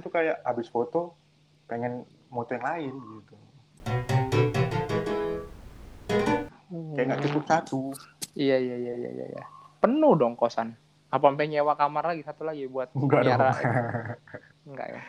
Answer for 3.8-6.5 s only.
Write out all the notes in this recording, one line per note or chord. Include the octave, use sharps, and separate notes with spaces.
B2
C3
B2 D3
C3 E3
D3 F3
E3 G#3
E3 G#3
G#3 B3
C4
B3 D4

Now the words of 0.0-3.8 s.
itu kayak abis foto pengen moto yang lain gitu.